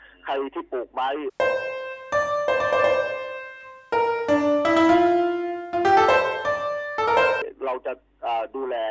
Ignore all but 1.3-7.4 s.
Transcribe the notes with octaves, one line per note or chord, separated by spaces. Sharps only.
C5
D5
C5
D5
C5
D5
C5
A#4
D4
E4
E4
F4
F4
G4
A4
C5
D5
A4
A#4
C5